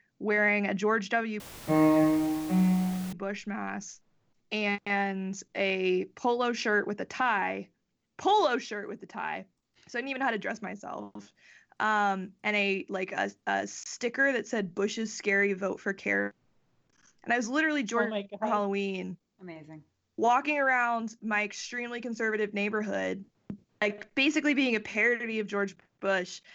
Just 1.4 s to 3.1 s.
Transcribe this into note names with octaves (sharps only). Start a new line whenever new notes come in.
D#3
F#3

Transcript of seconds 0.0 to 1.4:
wearing a George W.